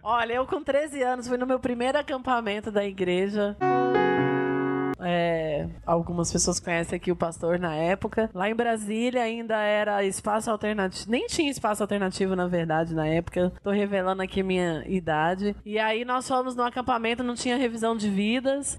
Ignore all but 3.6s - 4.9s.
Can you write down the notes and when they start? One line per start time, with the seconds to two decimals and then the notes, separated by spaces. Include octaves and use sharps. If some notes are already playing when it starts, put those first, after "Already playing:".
Already playing: C#3 F#4
3.70 B3
3.95 F#3 G#4
4.18 C#3